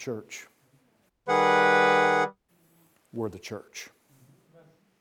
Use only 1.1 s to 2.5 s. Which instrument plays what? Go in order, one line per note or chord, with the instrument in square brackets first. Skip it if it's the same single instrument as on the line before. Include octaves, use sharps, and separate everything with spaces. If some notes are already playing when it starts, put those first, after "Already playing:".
[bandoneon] D#3 G#4 F#5 [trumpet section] G3 B4